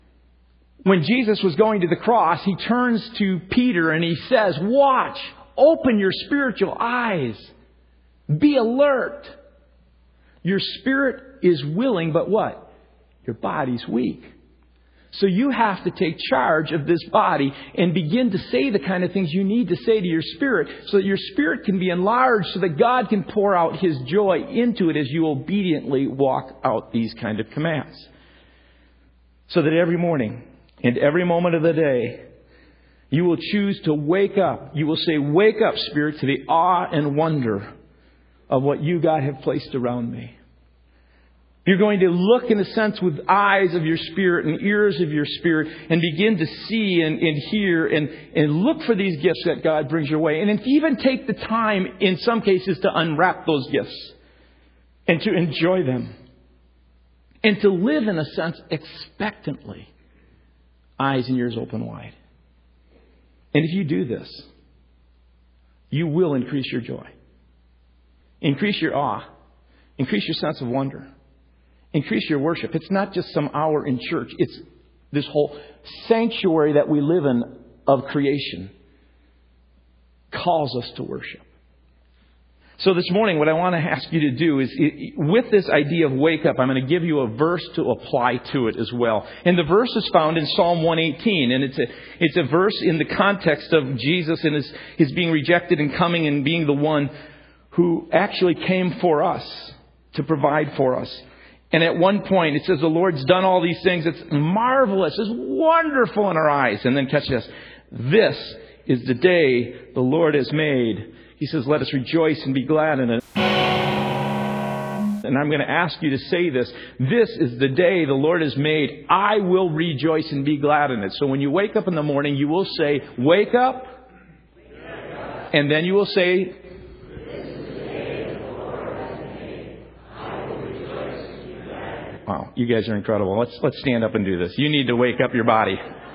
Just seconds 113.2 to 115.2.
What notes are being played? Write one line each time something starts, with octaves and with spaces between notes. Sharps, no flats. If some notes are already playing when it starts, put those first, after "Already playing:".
G#3 F#4 B4 C#5 F#5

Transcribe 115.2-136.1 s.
And I'm going to ask you to say this. This is the day the Lord has made. I will rejoice and be glad in it. So when you wake up in the morning, you will say, Wake up. And then you will say, Wow, you guys are incredible. Let's let's stand up and do this. You need to wake up your body.